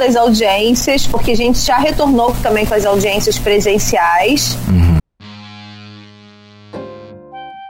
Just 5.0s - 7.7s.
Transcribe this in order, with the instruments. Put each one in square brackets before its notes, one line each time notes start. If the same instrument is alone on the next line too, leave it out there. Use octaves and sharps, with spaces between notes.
[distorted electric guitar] G#2
[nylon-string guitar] D2 F4 C5 [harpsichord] E3 G3 C#4
[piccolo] G5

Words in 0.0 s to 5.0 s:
das audiências, porque a gente já retornou também com as audiências presenciais, uhum.